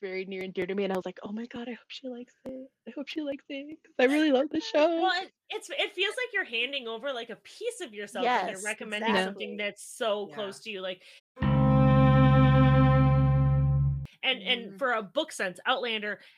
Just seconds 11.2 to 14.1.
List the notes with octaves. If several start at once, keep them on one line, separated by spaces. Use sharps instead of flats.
C#2 D#3 C4